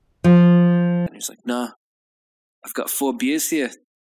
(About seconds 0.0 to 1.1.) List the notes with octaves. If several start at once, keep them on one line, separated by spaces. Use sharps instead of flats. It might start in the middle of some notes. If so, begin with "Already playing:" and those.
F3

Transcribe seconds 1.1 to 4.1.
And he's like, no, I've got four beers here.